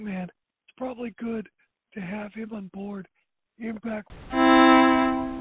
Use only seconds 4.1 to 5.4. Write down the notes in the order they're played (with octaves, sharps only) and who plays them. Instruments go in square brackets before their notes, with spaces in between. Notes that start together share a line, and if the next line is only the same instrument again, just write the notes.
[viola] C4 E4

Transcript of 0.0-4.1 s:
man, it's probably good to have him on board Impact